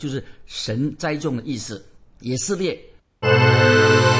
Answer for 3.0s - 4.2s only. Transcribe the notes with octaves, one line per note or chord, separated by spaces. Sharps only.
G#2 B2 A4 C5 F#6 E7